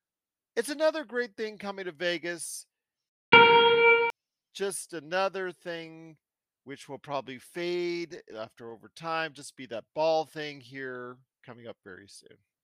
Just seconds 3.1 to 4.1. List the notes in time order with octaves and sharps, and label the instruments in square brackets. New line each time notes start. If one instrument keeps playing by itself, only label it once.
[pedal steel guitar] A#4